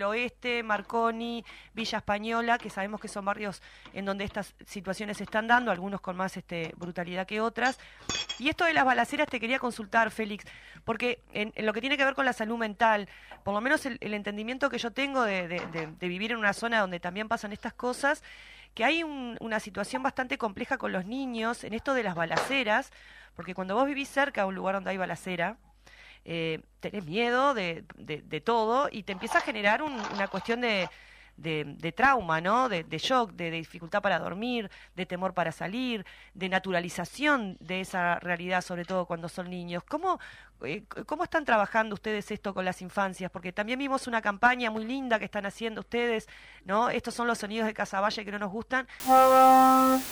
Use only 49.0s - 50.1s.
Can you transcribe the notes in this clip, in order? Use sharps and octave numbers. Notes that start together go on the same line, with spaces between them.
C4